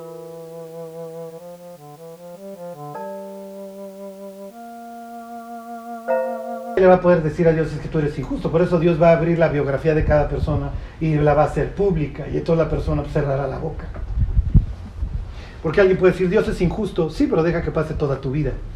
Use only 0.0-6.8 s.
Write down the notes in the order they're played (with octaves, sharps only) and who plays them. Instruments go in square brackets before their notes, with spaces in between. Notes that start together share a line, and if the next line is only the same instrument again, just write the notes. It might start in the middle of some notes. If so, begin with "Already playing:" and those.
Already playing: [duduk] E3 [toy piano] F4 A#4
[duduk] E3
F3
F3
D3
E3
F3
G3
F3
D3
[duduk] G3 [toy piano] A#4 D5 A5
[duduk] A#3
[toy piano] C5 E5 A#5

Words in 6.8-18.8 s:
le va a poder decir a Dios es que tú eres injusto. Por eso Dios va a abrir la biografía de cada persona y la va a hacer pública. Y entonces la persona cerrará la boca. Porque alguien puede decir, Dios es injusto. Sí, pero deja que pase toda tu vida.